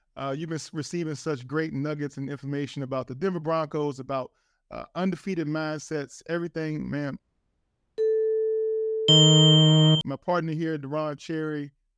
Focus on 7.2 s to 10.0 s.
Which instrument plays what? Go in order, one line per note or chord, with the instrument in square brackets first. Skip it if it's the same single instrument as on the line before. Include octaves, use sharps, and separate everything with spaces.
[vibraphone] A4
[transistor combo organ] D#3 [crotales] G7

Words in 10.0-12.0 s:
My partner here, Deron Cherry,